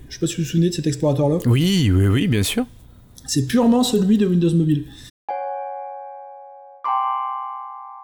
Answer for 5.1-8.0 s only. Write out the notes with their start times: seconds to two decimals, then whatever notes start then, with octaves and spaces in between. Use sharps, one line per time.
5.29 C#5 F#5 G#5
6.84 G5 G#5 A#5 C6 D6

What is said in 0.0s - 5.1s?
Je sais pas si vous vous souvenez de cet explorateur-là. Oui, oui, oui, bien sûr. C'est purement celui de Windows Mobile.